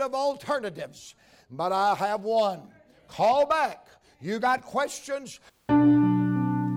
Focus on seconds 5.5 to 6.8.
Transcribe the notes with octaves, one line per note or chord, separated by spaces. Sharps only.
B2 D4
F#3
C4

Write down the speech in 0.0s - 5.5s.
of alternatives, but I have one. Call back. You got questions?